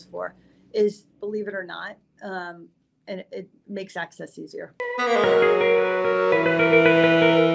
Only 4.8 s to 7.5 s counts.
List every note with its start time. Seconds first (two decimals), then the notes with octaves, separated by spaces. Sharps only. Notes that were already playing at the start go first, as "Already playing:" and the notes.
Already playing: B4
4.98 B3
5.07 A#3
5.16 G#3
5.24 F#3 A#4
5.42 G#4
5.61 A#4
5.78 B4
6.05 A#4
6.32 E3 B4
6.46 B4
6.59 A#4
6.73 A#4
6.86 B4
7.04 B4
7.22 A#4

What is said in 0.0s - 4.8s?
for is believe it or not um, and it makes access easier.